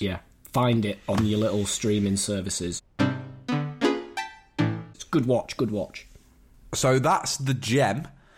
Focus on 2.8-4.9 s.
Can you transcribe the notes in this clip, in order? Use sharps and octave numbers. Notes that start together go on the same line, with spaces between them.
G#2 C3 G3 C4 D4
D3 B3
A#3 C#4 D4 F4 G#4 B4
G5 A5 B6
A2 E3 D4